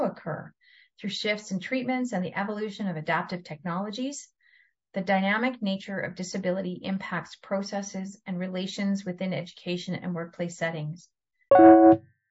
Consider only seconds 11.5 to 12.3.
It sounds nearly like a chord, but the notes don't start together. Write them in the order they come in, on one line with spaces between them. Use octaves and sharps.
C#5 F#5 E4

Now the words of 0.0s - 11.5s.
occur through shifts in treatments and the evolution of adaptive technologies. The dynamic nature of disability impacts processes and relations within education and workplace settings.